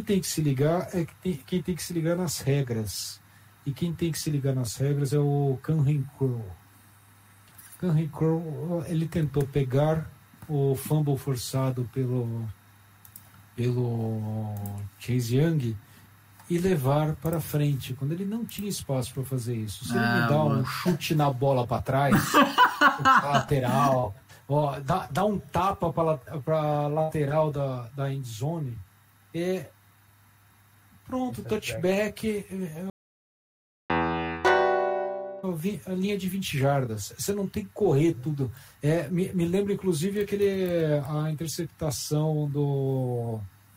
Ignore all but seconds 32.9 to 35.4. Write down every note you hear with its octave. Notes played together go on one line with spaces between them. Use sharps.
E2
C3 G3 F#4 B4